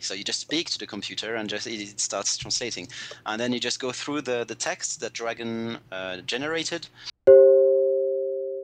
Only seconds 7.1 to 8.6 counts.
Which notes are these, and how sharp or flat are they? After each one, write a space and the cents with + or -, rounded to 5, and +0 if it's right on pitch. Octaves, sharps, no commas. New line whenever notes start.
G4 +0 C5 +40